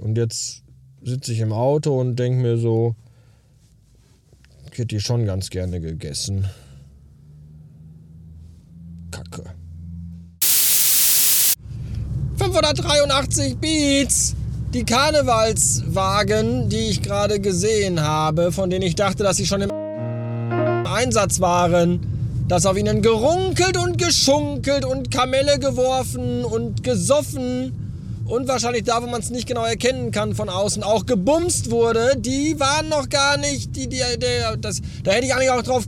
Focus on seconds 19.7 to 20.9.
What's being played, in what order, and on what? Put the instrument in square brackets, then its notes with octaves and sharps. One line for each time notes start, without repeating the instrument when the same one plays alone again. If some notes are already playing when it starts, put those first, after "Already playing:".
Already playing: [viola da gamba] G#2 [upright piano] D#4
[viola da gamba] A#2
[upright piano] F4
D#4
F4